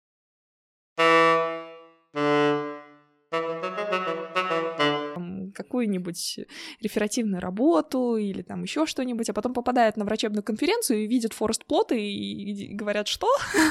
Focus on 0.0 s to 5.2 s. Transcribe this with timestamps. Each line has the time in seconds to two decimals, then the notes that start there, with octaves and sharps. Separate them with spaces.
0.99 E3
2.16 D3
3.33 E3
3.49 E3
3.63 F#3
3.77 G#3
3.92 F#3
4.07 E3
4.35 F#3
4.50 E3
4.79 D3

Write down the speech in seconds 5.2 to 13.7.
там какую-нибудь реферативную работу или там еще что-нибудь, а потом попадают на врачебную конференцию и видят forest plot ы и, и говорят, что?